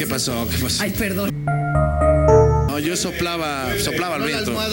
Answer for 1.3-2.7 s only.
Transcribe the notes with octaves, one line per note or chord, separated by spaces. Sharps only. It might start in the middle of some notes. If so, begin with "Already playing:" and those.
Already playing: D3
D3 F5
D2 D#5
D3 D#5
A#2 A4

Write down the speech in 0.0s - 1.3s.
¿Qué pasó? ¿Qué pasó? Ay, perdón.